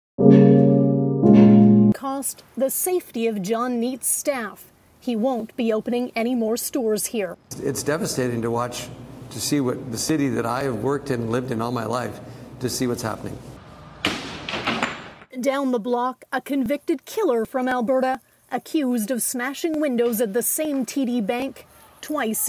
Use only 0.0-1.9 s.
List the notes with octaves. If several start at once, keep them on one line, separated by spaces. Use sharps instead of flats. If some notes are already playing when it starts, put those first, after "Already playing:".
C#3 G3 A#3 C#4 G#4
A#2 G#3 C#4 F4